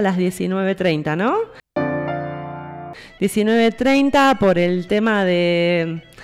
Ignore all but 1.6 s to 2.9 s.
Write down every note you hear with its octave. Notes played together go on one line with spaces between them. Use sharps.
F2 D3 F3 D5
F5